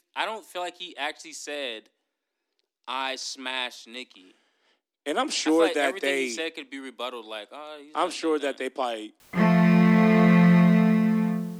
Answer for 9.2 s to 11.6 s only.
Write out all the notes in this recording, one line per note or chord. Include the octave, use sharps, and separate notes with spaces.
F3 A3